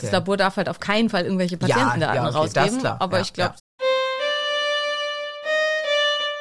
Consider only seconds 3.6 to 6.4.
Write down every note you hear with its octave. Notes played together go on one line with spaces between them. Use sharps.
C5
D5
D#5
D5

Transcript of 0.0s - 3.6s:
das Labor darf halt auf keinen Fall irgendwelche Patientendaten ja, okay, das rausgeben. klar. Aber Ja, ich glaube, ja.